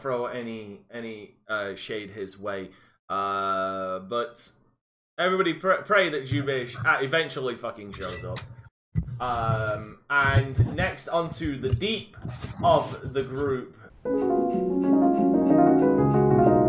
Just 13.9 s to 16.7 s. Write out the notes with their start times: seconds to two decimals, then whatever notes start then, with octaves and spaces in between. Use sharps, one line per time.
14.05 C#4 B4
14.14 G#4
14.21 A#3 F#4
14.29 F4
14.37 B3
14.54 F#3
14.70 C#4
14.83 G#3 C#4
14.93 D#4
15.01 A#3 F4
15.18 F#3 C#4
15.34 A#3 D#4
15.41 C#4
15.50 D#3 D#4
15.58 F4
15.66 C#4 F#4
15.82 G#3 B4
15.98 C#2 G#4
16.14 G#3 F#4
16.30 B1 F#4
16.38 F4
16.46 A#3 D#4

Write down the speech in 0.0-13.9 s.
throw any any uh, shade his way. Uh, but Everybody pr- pray that Jubei sh- uh, eventually fucking shows up. Um, and next onto the deep of the group,